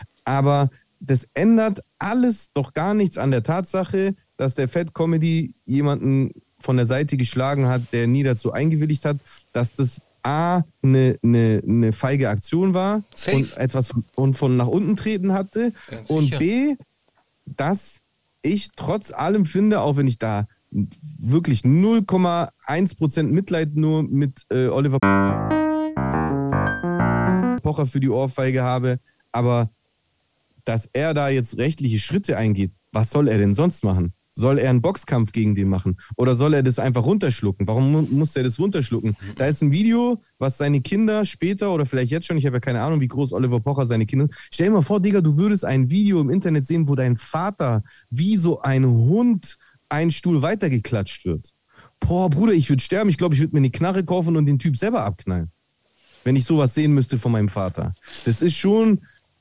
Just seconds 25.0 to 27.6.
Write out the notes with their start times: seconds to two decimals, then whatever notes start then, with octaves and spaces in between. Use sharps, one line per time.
25.03 G2
25.29 G#1
25.51 D#4
25.97 C2
26.13 D#2
26.30 C#3
26.52 G1
26.67 G6
26.83 F3
26.99 A#1
27.27 F#3
27.43 B3